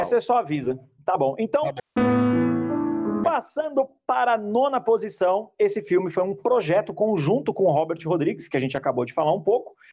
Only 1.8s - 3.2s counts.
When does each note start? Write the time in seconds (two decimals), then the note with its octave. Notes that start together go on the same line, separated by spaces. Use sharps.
1.96 A2 B3
2.33 E3
2.69 D4
3.05 G#3